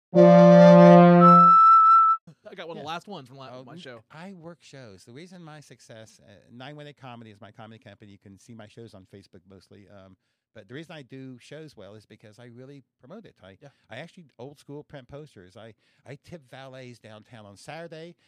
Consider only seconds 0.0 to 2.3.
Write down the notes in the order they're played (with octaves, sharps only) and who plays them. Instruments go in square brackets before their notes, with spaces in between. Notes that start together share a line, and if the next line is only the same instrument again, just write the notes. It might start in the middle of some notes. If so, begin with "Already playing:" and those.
[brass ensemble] F3 [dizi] D5
[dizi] E6